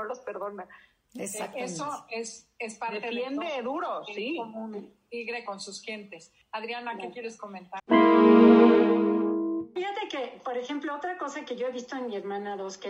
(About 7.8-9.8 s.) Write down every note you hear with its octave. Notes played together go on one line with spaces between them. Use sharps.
G#3 A#3 E4 B5 C6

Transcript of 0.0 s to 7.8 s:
los perdona. Eso es, es parte Defiende de duro, sí. Como un tigre con sus gentes. Adriana, ¿qué quieres comentar?